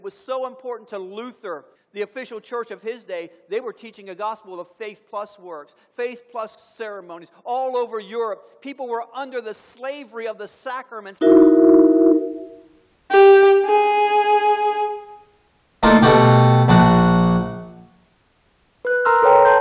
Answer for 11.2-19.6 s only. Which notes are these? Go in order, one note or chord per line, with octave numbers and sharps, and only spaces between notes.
D#4 E4 F#4 A#4 E5
G4
G#4
A3 A#3 D4 D#4 F4
B2 A3 F#4 G4
A#1 D4 F#4
B4 F#6
A#4 A#5 C6 E6 F6
A4 B4 C#5 G5 A#5
A5 A#5 C6 G6